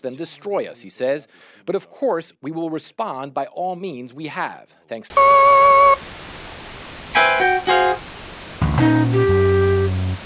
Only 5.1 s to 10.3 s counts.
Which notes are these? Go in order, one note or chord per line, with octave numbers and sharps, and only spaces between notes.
C#5
B4 C5 E5 G5 G#5 B5
F#4 G5
F#4 G#4 C5 F5
A1 D2
A#2 C#4 D#4
G4
F#2